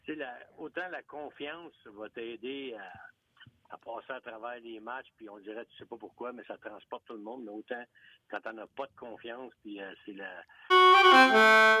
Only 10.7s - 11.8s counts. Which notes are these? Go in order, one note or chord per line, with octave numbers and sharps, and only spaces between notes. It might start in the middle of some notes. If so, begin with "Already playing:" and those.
Already playing: F#4
G4
F#4
C4
A3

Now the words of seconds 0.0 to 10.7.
Autant la confiance va t'aider à passer à travers les matchs, puis on dirait, tu sais pas pourquoi, mais ça transporte tout le monde. Mais autant, quand t'en as pas de confiance, puis euh, c'est la,